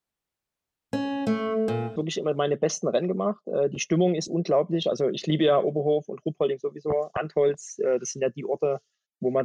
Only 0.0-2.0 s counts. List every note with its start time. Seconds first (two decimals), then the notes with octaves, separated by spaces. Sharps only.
0.93 C#4
1.27 A3
1.68 A#2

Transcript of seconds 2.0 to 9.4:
wirklich immer meine besten Rennen gemacht. Äh, die Stimmung ist unglaublich. Also ich liebe ja Oberhof und Ruppolding sowieso. Antholz, äh, das sind ja die Orte, wo man